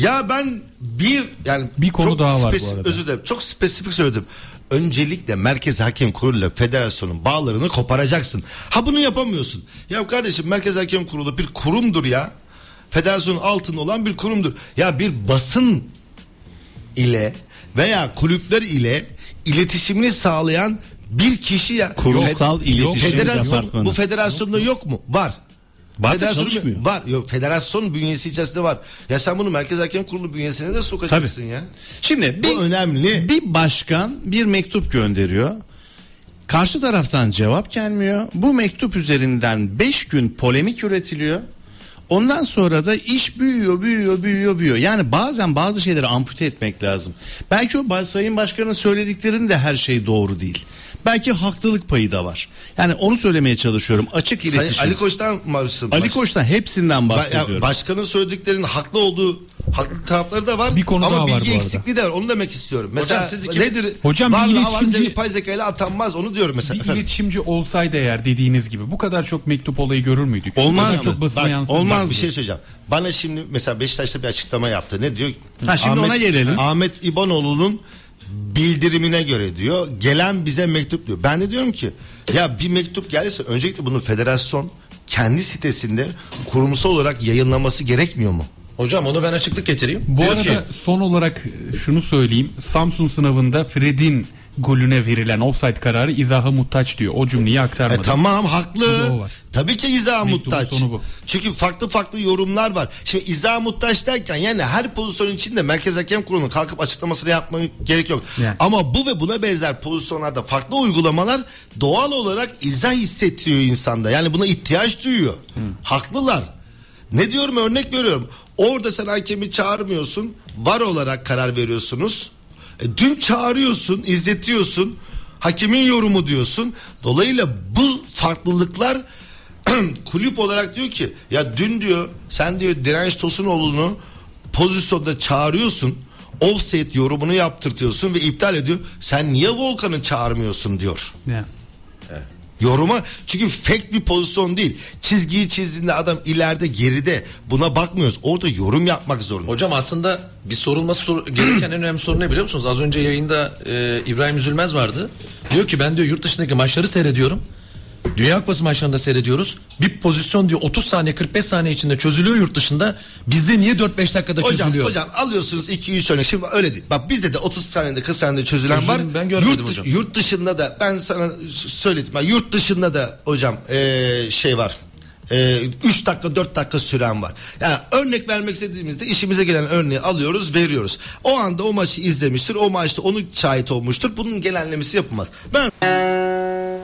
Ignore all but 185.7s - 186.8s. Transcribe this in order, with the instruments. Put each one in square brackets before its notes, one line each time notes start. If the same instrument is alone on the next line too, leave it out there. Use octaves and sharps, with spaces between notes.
[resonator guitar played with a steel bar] F#3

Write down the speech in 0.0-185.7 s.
Ya ben bir yani Bir konu çok daha var bu arada. Özür dilerim. Çok spesifik söyledim. Öncelikle Merkez Hakem Kurulu ile federasyonun bağlarını koparacaksın. Ha bunu yapamıyorsun. Ya kardeşim Merkez Hakem Kurulu bir kurumdur ya. Federasyonun altında olan bir kurumdur. Ya bir basın ile veya kulüpler ile iletişimini sağlayan bir kişi ya. Kurumsal Fed- iletişim Federasyon, departmanı. bu federasyonda yok mu? Var. Federasyon çalışmıyor. Var. Yok federasyon bünyesi içerisinde var. Ya sen bunu Merkez Hakem Kurulu bünyesine de sokacaksın ya. Şimdi Bu bir, önemli. bir başkan bir mektup gönderiyor. Karşı taraftan cevap gelmiyor. Bu mektup üzerinden 5 gün polemik üretiliyor. Ondan sonra da iş büyüyor, büyüyor, büyüyor, büyüyor. Yani bazen bazı şeyleri ampute etmek lazım. Belki o ba- Sayın Başkan'ın söylediklerinin de her şey doğru değil. Belki haklılık payı da var. Yani onu söylemeye çalışıyorum. Açık Sayın iletişim. Ali Koç'tan marşım. Ali Koç'tan hepsinden Ba- bahsediyorum. ya başkanın söylediklerinin haklı olduğu haklı tarafları da var. Bir konu ama daha var bilgi bu arada. eksikliği de var. Onu demek istiyorum. Mesela siz ikiniz- nedir? Hocam bir iletişimci- var, yapay zeka ile atanmaz. Onu diyorum mesela. Bir Efendim. iletişimci olsaydı eğer dediğiniz gibi bu kadar çok mektup olayı görür müydük? Bu kadar çok basına Bak, yansır olmaz. mıydı? Bir şey söyleyeceğim. Bana şimdi mesela Beşiktaş'ta bir açıklama yaptı. Ne diyor? Ha, şimdi ona gelelim. Ahmet İbanoğlu'nun bildirimine göre diyor gelen bize mektup diyor. Ben de diyorum ki ya bir mektup gelirse öncelikle bunu federasyon kendi sitesinde kurumsal olarak yayınlaması gerekmiyor mu? Hocam onu ben açıklık getireyim. Bu Diyor arada ki, son olarak şunu söyleyeyim. Samsun sınavında Fred'in golüne verilen offside kararı izaha muhtaç diyor. O cümleyi E aktarmadı. tamam haklı. Tabii ki izah Mektubun muhtaç. sonu bu. Çünkü farklı farklı yorumlar var. Şimdi izah muhtaç derken yani her pozisyon içinde Merkez Hakem Kurulu'nun kalkıp açıklamasını yapmaya gerek yok. Yani. Ama bu ve buna benzer pozisyonlarda farklı uygulamalar doğal olarak izah hissettiriyor insanda. Yani buna ihtiyaç duyuyor. Haklılar. Ne diyorum örnek veriyorum. Orada sen hakemi çağırmıyorsun. Var olarak karar veriyorsunuz. E, dün çağırıyorsun, izletiyorsun. Hakemin yorumu diyorsun. Dolayısıyla bu farklılıklar kulüp olarak diyor ki ya dün diyor sen diyor Direnç Tosunoğlu'nu pozisyonda çağırıyorsun. Offset yorumunu yaptırtıyorsun ve iptal ediyor. Sen niye Volkan'ı çağırmıyorsun diyor. Yani. Yoruma çünkü fake bir pozisyon değil. Çizgiyi çizdiğinde adam ileride geride buna bakmıyoruz. Orada yorum yapmak zorunda. Hocam aslında bir sorulması sor- gereken en önemli soru ne biliyor musunuz? Az önce yayında e, İbrahim Üzülmez vardı. Diyor ki ben diyor yurt dışındaki maçları seyrediyorum. Dünya Kupası maçlarında seyrediyoruz. Bir pozisyon diyor 30 saniye 45 saniye içinde çözülüyor yurt dışında. Bizde niye 4-5 dakikada Hocam çözülüyor? hocam alıyorsunuz 2-3 örnek. Şimdi öyle değil. Bak bizde de 30 saniyede 40 saniyede çözülen Çözüm var. ben görmedim yurt, hocam. Yurt dışında da ben sana söyledim. Ben yurt dışında da hocam eee, şey var. 3 dakika 4 dakika süren var. Yani örnek vermek istediğimizde işimize gelen örneği alıyoruz veriyoruz. O anda o maçı izlemiştir. O maçta onu şahit olmuştur. Bunun genellemesi yapılmaz. Ben